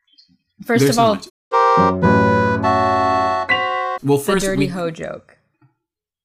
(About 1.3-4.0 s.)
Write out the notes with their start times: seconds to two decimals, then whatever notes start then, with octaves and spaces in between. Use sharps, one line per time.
1.52 G4 A#4 C5
1.77 F#2
2.02 A1 F#2 B4
2.64 F#4 E5 A5
3.49 F#4 C5 B6 F7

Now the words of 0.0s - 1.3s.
First There's of all, much.